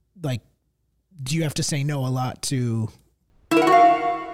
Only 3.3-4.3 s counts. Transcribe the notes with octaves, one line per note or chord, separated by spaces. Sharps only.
E4
A#4
F#5
F#4
F5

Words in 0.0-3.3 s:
Like, do you have to say no a lot to?